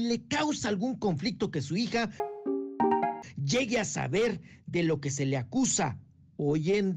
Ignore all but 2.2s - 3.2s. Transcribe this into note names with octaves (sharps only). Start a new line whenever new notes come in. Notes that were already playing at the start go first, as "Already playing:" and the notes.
Already playing: G#4 F5 G#5
C#4 G4
A#3 D#4 G4 G5 A#5
G5 A#5
F5 G#5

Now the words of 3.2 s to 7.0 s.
llegue a saber de lo que se le acusa hoy en